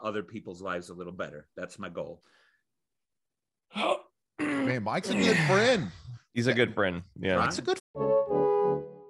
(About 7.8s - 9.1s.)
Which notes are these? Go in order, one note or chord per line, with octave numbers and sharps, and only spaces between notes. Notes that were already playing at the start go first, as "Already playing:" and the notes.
D2 C#3 G#3 A4 C#5
D2 D3 F#3 B3 G#4 B4
D2 D3 F#3 B3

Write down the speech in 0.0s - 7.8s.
other people's lives a little better. That's my goal. Man, Mike's a good friend. He's a good friend. Yeah. Right. Mike's a good